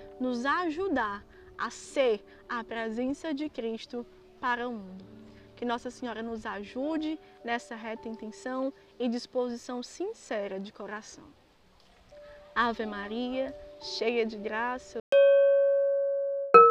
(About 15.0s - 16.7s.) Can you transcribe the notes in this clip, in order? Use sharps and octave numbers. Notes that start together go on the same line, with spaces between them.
C#5
A#4